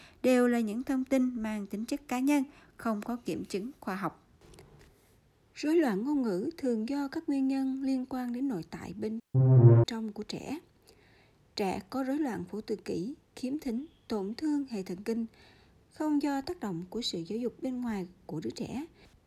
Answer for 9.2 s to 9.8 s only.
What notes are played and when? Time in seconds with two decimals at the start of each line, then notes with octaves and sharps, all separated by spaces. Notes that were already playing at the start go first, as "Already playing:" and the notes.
9.34 C3
9.56 A#2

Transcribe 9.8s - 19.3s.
trong của trẻ. Trẻ có rối loạn phổ tự kỷ, khiếm thính, tổn thương hệ thần kinh không do tác động của sự giáo dục bên ngoài của đứa trẻ.